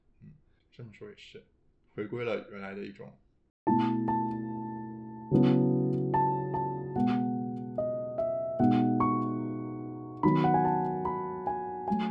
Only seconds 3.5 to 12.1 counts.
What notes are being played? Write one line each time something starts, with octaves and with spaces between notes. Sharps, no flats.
B2 A3 E4 A5
A5
C#3 F#3 B3 E4
A5
A5
B2 G#3 B3 F#5
D#5
E5
B2 G#3 D#4 F#5
C#6
D#3 F#3 B3 B5
F#5
G#5
A5
B5
G#5
F#3 A3 G#5